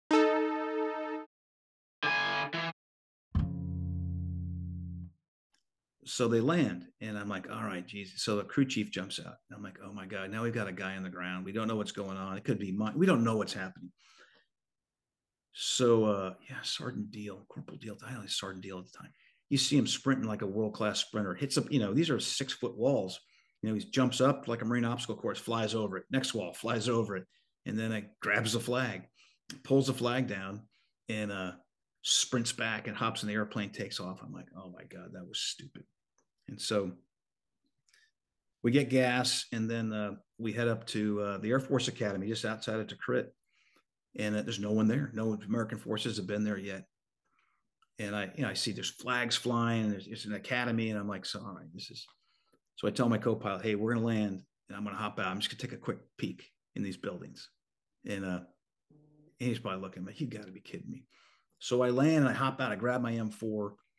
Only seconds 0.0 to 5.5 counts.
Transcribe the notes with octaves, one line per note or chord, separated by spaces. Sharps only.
D#4 A4
D3 G#5
E3
F2 C#3